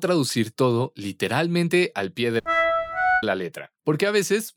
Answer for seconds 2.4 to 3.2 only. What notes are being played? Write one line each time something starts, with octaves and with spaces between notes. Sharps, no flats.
E5
F#5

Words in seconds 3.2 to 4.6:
la letra, porque a veces